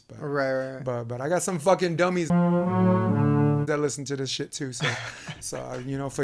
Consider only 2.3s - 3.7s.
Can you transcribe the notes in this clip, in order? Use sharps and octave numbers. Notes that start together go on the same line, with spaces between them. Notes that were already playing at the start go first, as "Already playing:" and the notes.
Already playing: F3
A2 F#3
D3